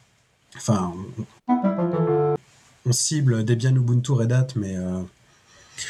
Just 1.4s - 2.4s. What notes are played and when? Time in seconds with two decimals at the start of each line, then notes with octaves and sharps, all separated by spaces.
1.48 B3 E4
1.63 G3 E4
1.78 F3 F4
1.93 E3 A4
2.07 D3 F4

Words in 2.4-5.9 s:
on, cible Debian, Ubuntu, Red Hat, mais, euh,